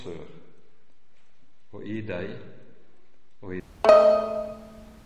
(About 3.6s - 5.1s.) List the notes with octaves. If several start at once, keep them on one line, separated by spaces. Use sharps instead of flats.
A3 D#5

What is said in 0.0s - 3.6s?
sør. Og i deg og i